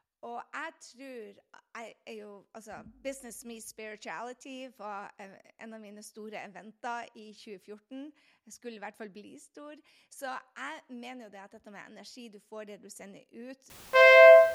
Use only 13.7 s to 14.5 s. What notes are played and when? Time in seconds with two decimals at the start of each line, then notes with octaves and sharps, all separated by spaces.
13.94 C5 E5